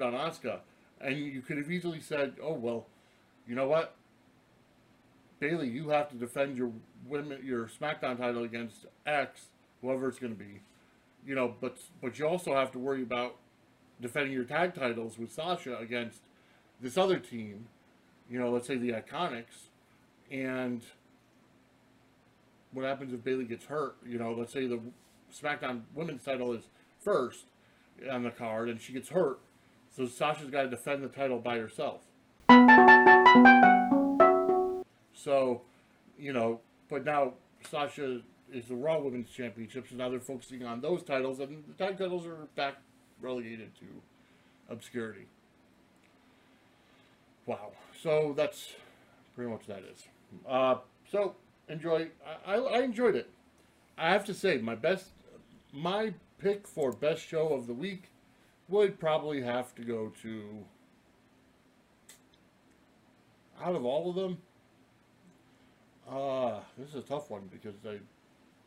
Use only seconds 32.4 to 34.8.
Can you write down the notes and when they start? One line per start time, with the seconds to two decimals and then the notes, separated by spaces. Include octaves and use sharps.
32.49 B3 B5
32.68 A5
32.78 F#4
32.88 A5
33.06 F#4 A5
33.26 B5
33.35 B3
33.45 G5
33.63 G3 F#5
33.91 C#4
34.20 F#4 E5
34.49 F#4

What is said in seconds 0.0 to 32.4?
on Asuka, and you could have easily said, "Oh well, you know what, Bayley, you have to defend your women your SmackDown title against X, whoever it's going to be." You know, but but you also have to worry about defending your tag titles with Sasha against this other team, you know, let's say the Iconics, and what happens if Bayley gets hurt? You know, let's say the SmackDown Women's title is first on the card, and she gets hurt, so Sasha's got to defend the title by herself.